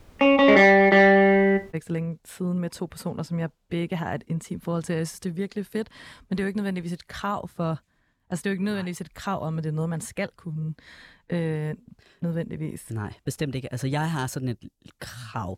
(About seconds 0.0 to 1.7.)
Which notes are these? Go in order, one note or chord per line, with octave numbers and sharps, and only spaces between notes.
C#4
C#4
G#3
G3
G3